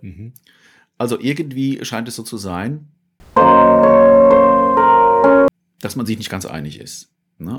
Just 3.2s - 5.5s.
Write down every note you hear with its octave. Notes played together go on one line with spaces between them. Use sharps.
F#2 D#3 A#3 C5
C#5
C5
A#4
C#4